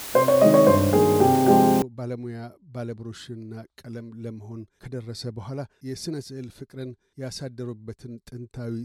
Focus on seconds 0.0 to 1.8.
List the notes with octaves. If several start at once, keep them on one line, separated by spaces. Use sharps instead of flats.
C3 C5
C#5
D#3 G#3 D#5
C#5
G2 C5
D#3 A#3 G#4
C3 G4
F3 G#3 G4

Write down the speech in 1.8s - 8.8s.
ባለሙያ ባለብሩሽና ቀለም ለመሆን ከደረሰ በኋላ የሥነ ስዕል ፍቅርን ያሳደሩበትን ጥንታዊ